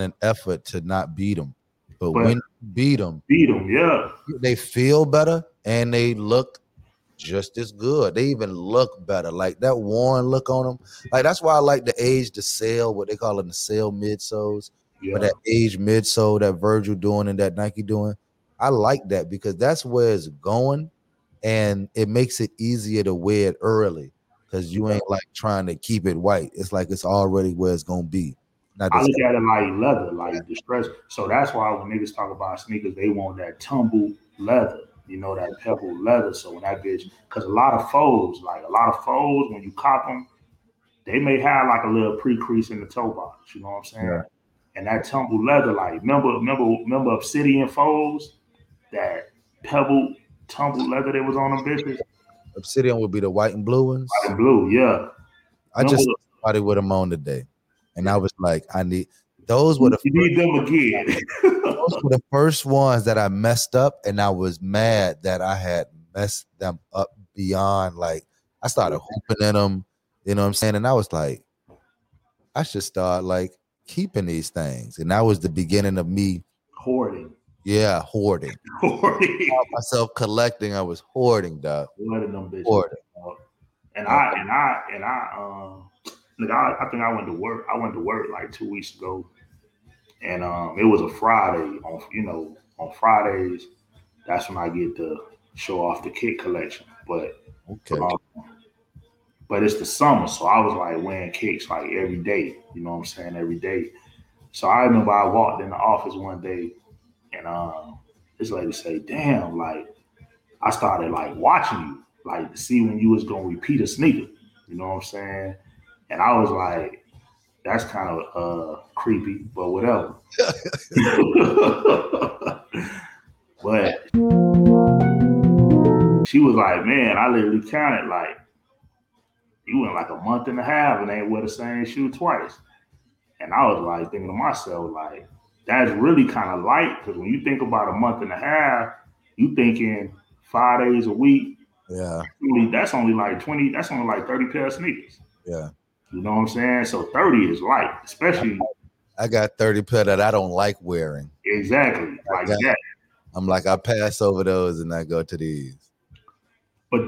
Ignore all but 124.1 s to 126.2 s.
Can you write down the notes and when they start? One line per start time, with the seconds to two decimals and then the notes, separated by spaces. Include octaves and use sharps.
124.14 A#3
124.31 F3
124.54 F3
124.66 A#3
124.87 C3
125.00 F#5
125.20 B3
125.43 F3
125.58 B2
125.70 D#4
125.85 A4
126.01 E3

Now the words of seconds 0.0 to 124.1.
an effort to not beat them. But, But- when you beat them, Beat them, yeah. they feel better and they look just as good. They even look better. Like that worn look on them. Like that's why I like the age the sale, what they call it the sale midsoles. Yeah. But that age midsole that Virgil doing and that Nike doing. I like that because that's where it's going and it makes it easier to wear it early because you ain't like trying to keep it white. It's like it's already where it's gonna be. Not I look at it like leather, like the stress. So that's why when niggas talk about sneakers, they want that tumble leather, you know, that pebble leather. So when that bitch, because a lot of foes, like a lot of foes, when you cop them, they may have like a little pre-crease in the toe box. You know what I'm saying? Yeah. And that tumble leather, like remember, remember, remember Obsidian foes, that pebble tumble leather that was on them bitches, Obsidian would be the white and blue ones. white and blue. Yeah, I just Remember- started with them on today, and I was like, I need those were the you need them again. those were the first ones that I messed up, and I was mad that I had messed them up beyond. Like I started hooping in them, you know what I'm saying, and I was like, I should start like keeping these things, and that was the beginning of me, Hoarding, yeah, hoarding. hoarding. Found myself collecting. I was hoarding, dog. Of them bitches. Hoarding. And I and I and I um look, I, I think I went to work. I went to work like two weeks ago, and um it was a Friday. On you know on Fridays, that's when I get to show off the kit collection. But Okay. um, but it's the summer, so I was like wearing kicks like every day. You know what I'm saying? Every day. So I remember I walked in the office one day, and um this lady say, "Damn, like I started like watching you." like to see when you was gonna repeat a sneaker. You know what I'm saying? And I was like, that's kind of uh creepy, but whatever. but